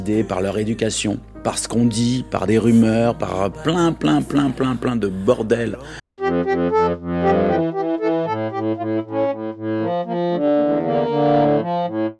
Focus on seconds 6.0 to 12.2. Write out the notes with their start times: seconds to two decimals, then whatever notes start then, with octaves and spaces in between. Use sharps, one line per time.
6.20 F2 G4
6.45 F2 G4
6.71 F2 A4
6.96 F2
7.23 G2 G4
7.48 E3 G4
7.74 E3 G4
7.99 E3 A4
8.25 A2 A4
8.51 A2 G4
8.76 A2 F4
8.94 E4
9.03 A2
9.11 C#4
9.28 A2
9.54 A2
9.80 F3 A#3
10.05 F3 A#3
10.31 D3 A3
10.43 G3
10.56 E2 A#3
10.69 A3
10.82 D3 A#3
11.07 D3
11.33 A2
11.59 F3
11.85 A2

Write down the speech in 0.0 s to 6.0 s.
idées, par leur éducation, par ce qu'on dit, par des rumeurs, par plein, plein, plein, plein, plein de bordel